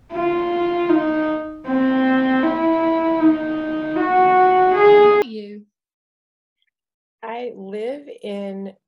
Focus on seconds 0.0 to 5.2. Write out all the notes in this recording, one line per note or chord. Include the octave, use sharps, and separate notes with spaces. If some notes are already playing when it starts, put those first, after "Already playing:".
F4
D#4
C4
E4
D#4
F#4
G#4